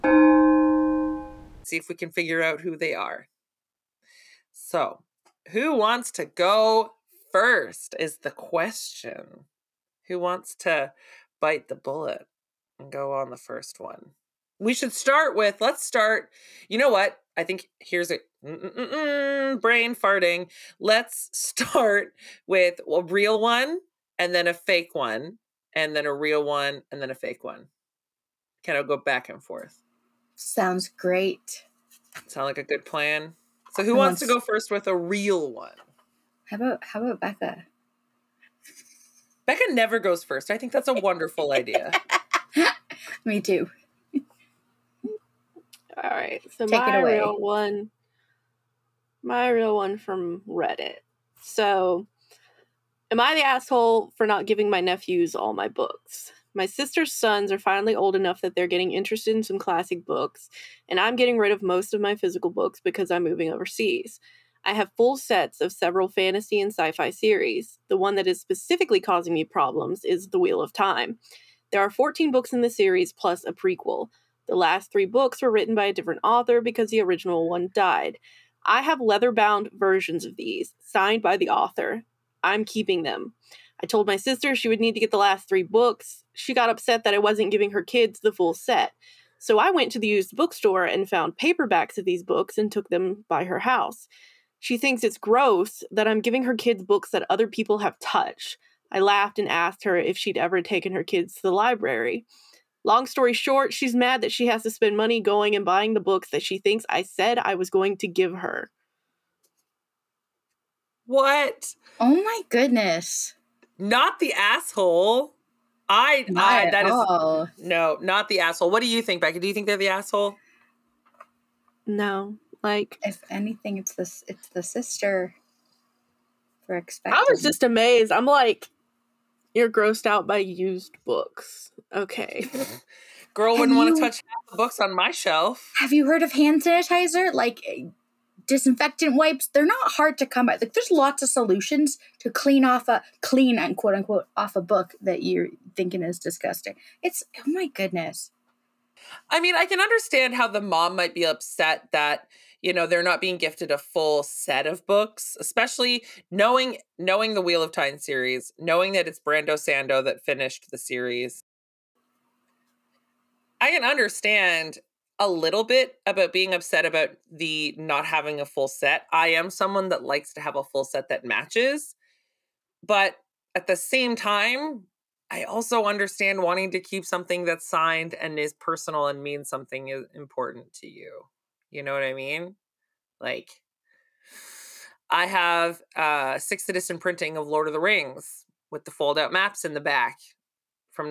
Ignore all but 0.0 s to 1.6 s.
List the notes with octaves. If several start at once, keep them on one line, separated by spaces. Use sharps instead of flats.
D#4 C5 G#5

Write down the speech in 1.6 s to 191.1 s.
see if we can figure out who they are. So, who wants to go first is the question. Who wants to bite the bullet and go on the first one? We should start with, let's start. You know what? I think here's a brain farting. Let's start with a real one and then a fake one and then a real one and then a fake one kind of go back and forth. Sounds great. Sound like a good plan. So who, who wants, wants to go first with a real one? How about how about Becca? Becca never goes first. I think that's a wonderful idea. Me too. All right. So Take my real one my real one from Reddit. So Am I the asshole for not giving my nephews all my books? My sister's sons are finally old enough that they're getting interested in some classic books, and I'm getting rid of most of my physical books because I'm moving overseas. I have full sets of several fantasy and sci fi series. The one that is specifically causing me problems is The Wheel of Time. There are 14 books in the series plus a prequel. The last three books were written by a different author because the original one died. I have leather bound versions of these, signed by the author. I'm keeping them. I told my sister she would need to get the last three books. She got upset that I wasn't giving her kids the full set. So I went to the used bookstore and found paperbacks of these books and took them by her house. She thinks it's gross that I'm giving her kids books that other people have touched. I laughed and asked her if she'd ever taken her kids to the library. Long story short, she's mad that she has to spend money going and buying the books that she thinks I said I was going to give her. What? Oh my goodness not the asshole. I, not I that is no, not the asshole. What do you think, Becky? Do you think they're the asshole? No, like if anything, it's this. It's the sister. For expecting. I was just amazed. I'm like, you're grossed out by used books. Okay. Girl wouldn't want to touch half the books on my shelf. Have you heard of hand sanitizer? Like disinfectant wipes, they're not hard to come by. Like there's lots of solutions to clean off a clean and quote unquote off a book that you're thinking is disgusting. It's oh my goodness. I mean, I can understand how the mom might be upset that, you know they're not being gifted a full set of books especially knowing knowing the wheel of time series knowing that it's brando sando that finished the series i can understand a little bit about being upset about the not having a full set i am someone that likes to have a full set that matches but at the same time I also understand wanting to keep something that's signed and is personal and means something is important to you. You know what I mean? Like I have uh, a sixth edition printing of Lord of the Rings with the fold out maps in the back from